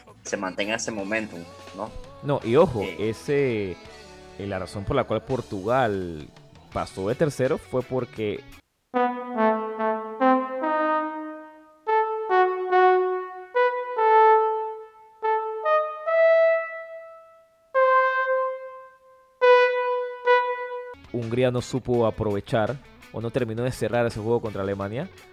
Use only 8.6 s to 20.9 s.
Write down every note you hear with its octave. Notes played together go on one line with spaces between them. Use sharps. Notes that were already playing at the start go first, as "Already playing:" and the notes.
B3
A3
A3
C4
D#4
A4
F#4
F#4
B4
A4
A4
D#5
E5
C5
B4
B4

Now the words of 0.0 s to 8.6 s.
se mantenga ese momentum, ¿no? No, y ojo, Sí. ese eh, la razón por la cual Portugal pasó de tercero fue porque